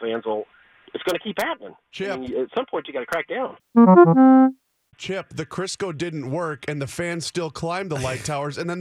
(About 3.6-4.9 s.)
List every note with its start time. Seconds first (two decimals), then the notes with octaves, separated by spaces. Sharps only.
3.77 A#3
3.86 F#3
3.96 F4
4.05 E3
4.15 C4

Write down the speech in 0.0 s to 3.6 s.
fans," well, it's going to keep happening. Chip. I mean, at some point, you got to crack down.